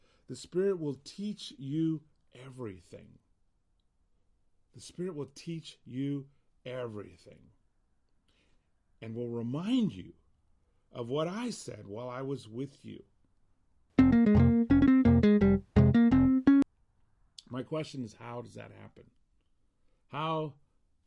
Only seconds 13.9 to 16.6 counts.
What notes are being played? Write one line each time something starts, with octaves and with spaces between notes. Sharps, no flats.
F1 C4
A#3
G#3
F2 C3 A#3
F1 C#4
C#4
C4
F2 C3 A#3
G#3
F1 G3
F2 C3 G#3
A#3
F1 C4
C#4